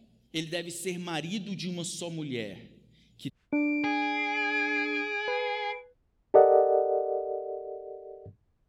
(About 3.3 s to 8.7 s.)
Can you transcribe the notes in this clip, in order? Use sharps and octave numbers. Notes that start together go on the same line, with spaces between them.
D4 D7
G#4
B4
G4 A4 A#4 D5 D#5 F#5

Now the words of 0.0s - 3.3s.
ele deve ser marido de uma só mulher, que